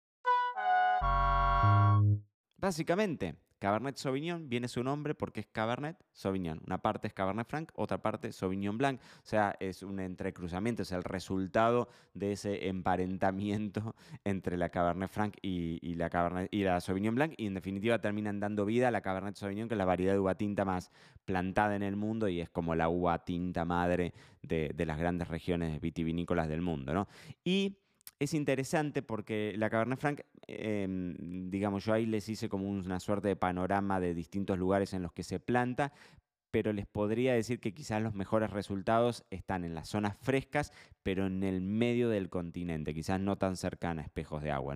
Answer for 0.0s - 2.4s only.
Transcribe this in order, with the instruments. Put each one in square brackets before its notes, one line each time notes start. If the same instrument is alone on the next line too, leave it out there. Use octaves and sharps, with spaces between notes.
[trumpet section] B4
G#3 F#5
[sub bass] F#1 [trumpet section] G3 F5 C#6
[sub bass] G#2